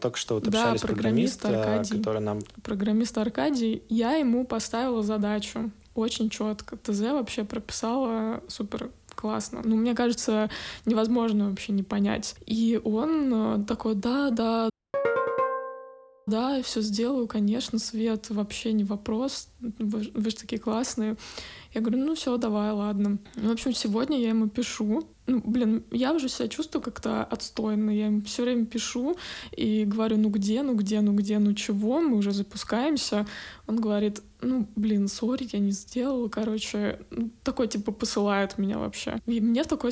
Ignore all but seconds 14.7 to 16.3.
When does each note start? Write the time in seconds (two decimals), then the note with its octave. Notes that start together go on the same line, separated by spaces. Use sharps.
14.94 C#5
15.05 A#4
15.16 C5
15.27 A#4
15.38 C5